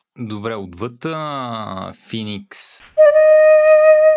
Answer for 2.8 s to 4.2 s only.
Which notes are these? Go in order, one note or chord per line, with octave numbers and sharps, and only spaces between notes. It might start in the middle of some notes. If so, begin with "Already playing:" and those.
D#5
D5
D#5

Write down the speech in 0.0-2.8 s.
Добре, отвъд Phoenix,